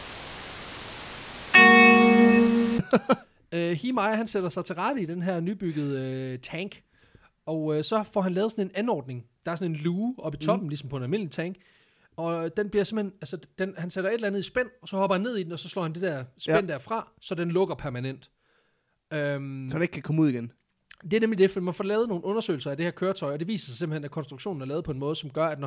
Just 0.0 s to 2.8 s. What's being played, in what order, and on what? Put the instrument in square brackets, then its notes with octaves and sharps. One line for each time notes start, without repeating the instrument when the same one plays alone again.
[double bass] G#3 A#3 [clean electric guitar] F#4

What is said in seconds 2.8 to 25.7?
øh, Himeyer, han sætter sig til rette i den her nybyggede øh, tank, og øh, så får han lavet sådan en anordning. Der er sådan en luge oppe i toppen, mm. ligesom på en almindelig tank, og den bliver simpelthen, altså den, han sætter et eller andet i spænd, og så hopper han ned i den, og så slår han det der spænd ja. derfra, så den lukker permanent. Øhm, Så det ikke kan komme ud igen. det er nemlig det, for man får lavet nogle undersøgelser af det her køretøj, og det viser sig simpelthen, at konstruktionen er lavet på en måde, som gør, at når